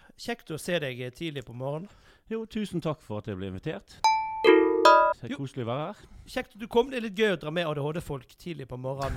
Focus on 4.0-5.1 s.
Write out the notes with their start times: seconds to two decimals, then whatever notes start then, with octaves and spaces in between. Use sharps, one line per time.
4.04 A5
4.44 E4 F#4 A4 A#4
4.85 D5 D#5 B5 D#6 F6